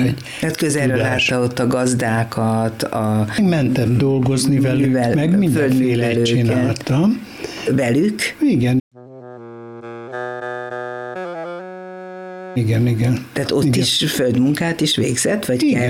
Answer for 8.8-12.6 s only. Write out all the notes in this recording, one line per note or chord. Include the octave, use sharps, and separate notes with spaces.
B2
C3
B2
A#2
A#2
C3
B2
B2
B2
F#3
F3
E3
F3
F#3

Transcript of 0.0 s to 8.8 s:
egy Tehát közelről látta ott a gazdákat, a... Mentem dolgozni velük, művel, meg mindenféle csináltam. Velük? Igen,